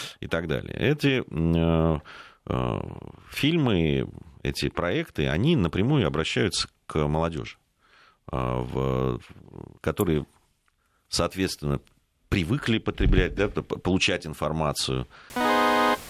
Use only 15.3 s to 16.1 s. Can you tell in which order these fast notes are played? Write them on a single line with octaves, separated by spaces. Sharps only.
B3 D#4 G#4 C5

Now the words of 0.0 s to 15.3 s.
и так далее. Эти фильмы, эти проекты, они напрямую обращаются к молодежи, а, в, которые, соответственно, привыкли потреблять, да, получать информацию